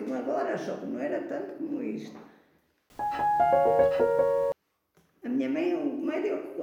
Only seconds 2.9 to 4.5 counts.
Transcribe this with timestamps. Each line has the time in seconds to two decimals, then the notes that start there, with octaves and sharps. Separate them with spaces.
2.99 G#5
3.19 G#5
3.40 F5
3.52 C#5
3.65 A#4
3.79 C#5
4.00 A#4
4.19 C#5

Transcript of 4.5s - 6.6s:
A minha mãe, o médico